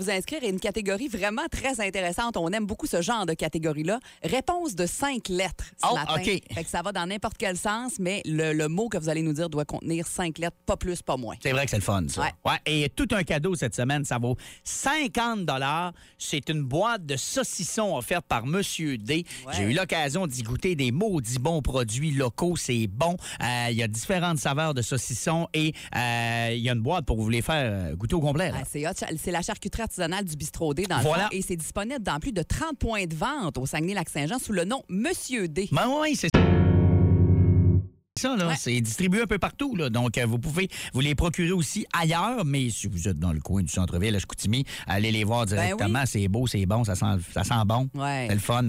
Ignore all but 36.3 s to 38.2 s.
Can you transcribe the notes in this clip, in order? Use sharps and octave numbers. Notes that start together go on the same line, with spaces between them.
G1 F2 F#3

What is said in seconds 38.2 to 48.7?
ça. là. Ouais. C'est distribué un peu partout. Là. Donc, euh, vous pouvez vous les procurer aussi ailleurs. Mais si vous êtes dans le coin du centre-ville, à Chicoutimi, allez les voir directement. Ben oui. C'est beau, c'est bon, ça sent, ça sent bon. Ouais. C'est le fun,